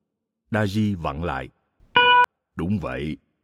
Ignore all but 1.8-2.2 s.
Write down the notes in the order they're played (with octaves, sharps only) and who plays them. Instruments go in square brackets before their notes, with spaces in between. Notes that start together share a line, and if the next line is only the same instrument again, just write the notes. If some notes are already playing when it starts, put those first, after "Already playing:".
[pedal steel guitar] B4